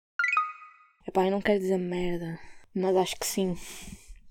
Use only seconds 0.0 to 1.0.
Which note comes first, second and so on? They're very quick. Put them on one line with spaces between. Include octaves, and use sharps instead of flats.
F6 B6 C#7 D#7 D#6